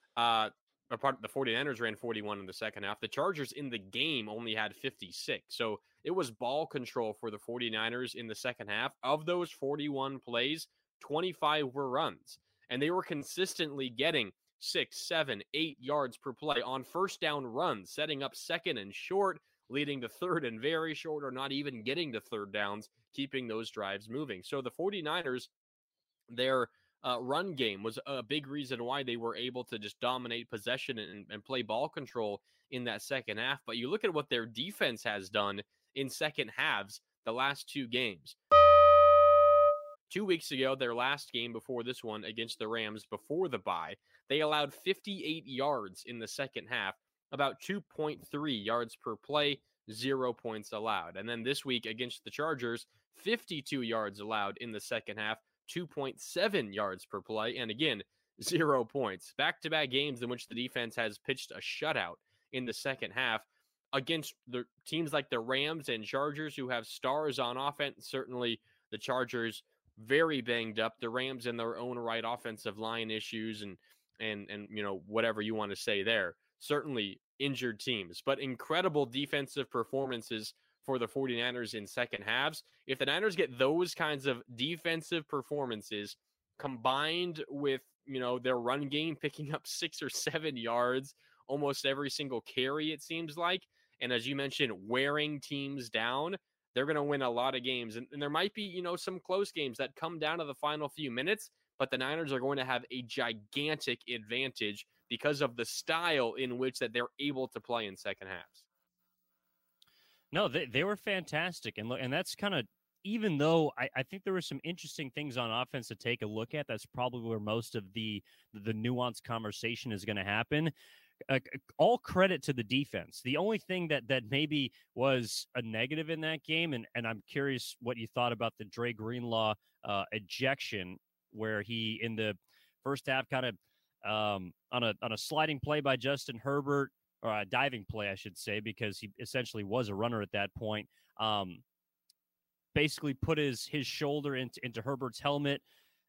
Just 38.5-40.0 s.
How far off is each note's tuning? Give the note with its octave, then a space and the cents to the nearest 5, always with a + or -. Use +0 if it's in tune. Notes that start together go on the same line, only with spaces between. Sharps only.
D5 -5 D#6 +15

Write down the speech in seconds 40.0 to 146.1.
Two weeks ago, their last game before this one against the Rams before the bye, they allowed 58 yards in the second half, about 2.3 yards per play, zero points allowed. And then this week against the Chargers, 52 yards allowed in the second half, 2.7 yards per play. And again, zero points. Back to back games in which the defense has pitched a shutout in the second half against the teams like the Rams and Chargers who have stars on offense. Certainly the Chargers very banged up. The Rams in their own right offensive line issues and and and you know whatever you want to say there. Certainly injured teams, but incredible defensive performances for the 49ers in second halves. If the Niners get those kinds of defensive performances combined with you know, their run game picking up six or seven yards almost every single carry, it seems like. And as you mentioned, wearing teams down, they're going to win a lot of games. And, and, there might be, you know, some close games that come down to the final few minutes, but the Niners are going to have a gigantic advantage because of the style in which that they're able to play in second halves. No, they, they were fantastic. And look, and that's kind of even though I, I, think there were some interesting things on offense to take a look at, that's probably where most of the the nuanced conversation is going to happen. Uh, all credit to the defense. The only thing that that maybe was a negative in that game, and and I'm curious what you thought about the Dre Greenlaw uh, ejection, where he in the first half kind of um, on a on a sliding play by Justin Herbert or a diving play, I should say, because he essentially was a runner at that point. Um, basically put his his shoulder into, into Herbert's helmet.